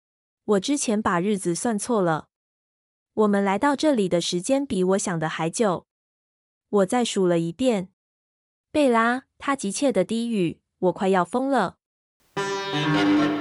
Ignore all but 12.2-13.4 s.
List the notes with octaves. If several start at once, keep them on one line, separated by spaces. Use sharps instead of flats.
G3
D3
D#3
G2
G2
A2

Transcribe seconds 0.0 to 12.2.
我之前把日子算错了。我们来到这里的时间比我想的还久。我再数了一遍。贝拉，他急切的低语：“我快要疯了。”